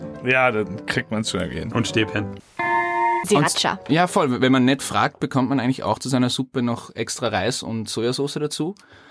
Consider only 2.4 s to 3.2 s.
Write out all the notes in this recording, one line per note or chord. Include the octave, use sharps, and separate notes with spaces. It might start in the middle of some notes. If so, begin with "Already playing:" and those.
F4 A#5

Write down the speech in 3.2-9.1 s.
Sriracha. Also, ja, voll. Wenn man nett fragt, bekommt man eigentlich auch zu seiner Suppe noch extra Reis und Sojasauce dazu.